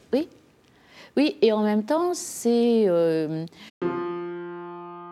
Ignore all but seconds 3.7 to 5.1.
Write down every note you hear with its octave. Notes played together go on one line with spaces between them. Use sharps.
F3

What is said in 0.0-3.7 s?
Oui. Oui, et en même temps, c'est euh,